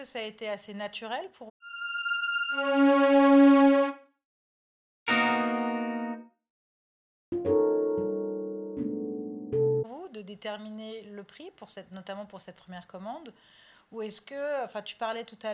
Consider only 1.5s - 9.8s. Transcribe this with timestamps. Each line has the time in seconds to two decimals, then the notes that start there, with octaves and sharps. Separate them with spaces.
1.60 F6
2.49 C#4
5.08 A#3 B3 D#4 F#4 A#4
7.32 F4
7.45 D#4 F4 A4 A#4 C#5
7.98 G3
8.77 G#3 A3 B3 D4
9.52 C3 A4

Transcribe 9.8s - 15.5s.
vous de déterminer le prix, pour cette, notamment pour cette première commande? Ou est-ce que, enfin, tu parlais tout à